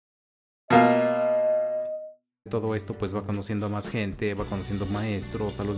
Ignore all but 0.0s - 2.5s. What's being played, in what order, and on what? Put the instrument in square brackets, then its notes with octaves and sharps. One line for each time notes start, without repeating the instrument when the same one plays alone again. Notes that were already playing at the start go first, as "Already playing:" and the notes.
[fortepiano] B2 A#3 F4 [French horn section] D#5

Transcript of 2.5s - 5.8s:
todo esto pues va conociendo a más gente, va conociendo maestros, a los